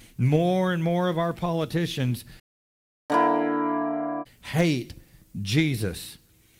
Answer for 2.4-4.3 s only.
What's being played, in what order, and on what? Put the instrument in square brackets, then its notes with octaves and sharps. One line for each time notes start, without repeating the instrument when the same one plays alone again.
[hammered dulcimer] D3 A#3 E4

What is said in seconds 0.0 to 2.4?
More and more of our politicians